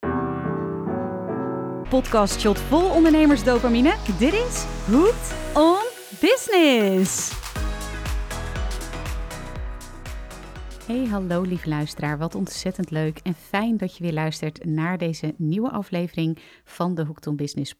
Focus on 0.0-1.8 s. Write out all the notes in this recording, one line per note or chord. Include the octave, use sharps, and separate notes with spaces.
E2 C3 E3 G3
G2 E3 A3
A2 F#3 B3 E4
C3 F#3 A3 E4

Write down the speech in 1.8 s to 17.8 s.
podcastshot vol ondernemersdopamine. Dit is Hooked on Business. Hey, hallo lieve luisteraar. Wat ontzettend leuk en fijn dat je weer luistert naar deze nieuwe aflevering van de Hooked on Business